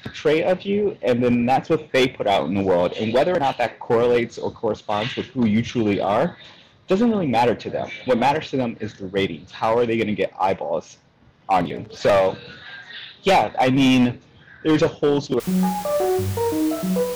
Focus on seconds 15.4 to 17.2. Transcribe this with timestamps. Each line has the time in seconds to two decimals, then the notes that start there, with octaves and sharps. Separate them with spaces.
15.47 F#3
15.63 G#5
15.85 D5
16.00 F#4
16.19 G2
16.37 A#4
16.52 D#4
16.71 E5
16.83 F#3
16.96 B4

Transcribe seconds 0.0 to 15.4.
portray of you, and then that's what they put out in the world. And whether or not that correlates or corresponds with who you truly are doesn't really matter to them. What matters to them is the ratings. How are they going to get eyeballs on you? So, yeah, I mean, there's a whole slew